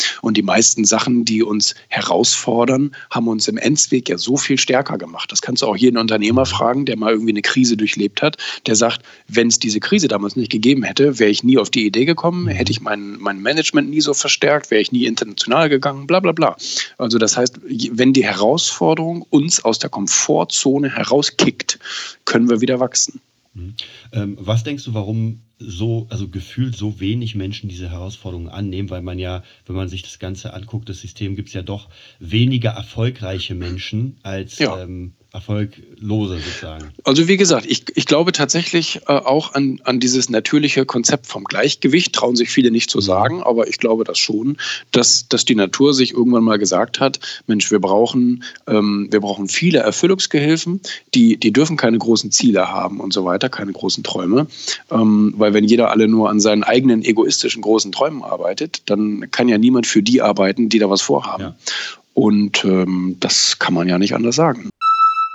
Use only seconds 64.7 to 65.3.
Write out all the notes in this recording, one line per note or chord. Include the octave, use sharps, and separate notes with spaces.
E6